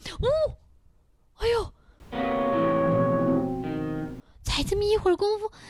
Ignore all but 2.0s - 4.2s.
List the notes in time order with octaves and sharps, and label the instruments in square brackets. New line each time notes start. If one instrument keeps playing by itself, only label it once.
[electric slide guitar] C3 A#3 B3 [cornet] C#5
[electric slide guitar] A2 C3 E3
[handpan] B2 F3
C4
[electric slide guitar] D#3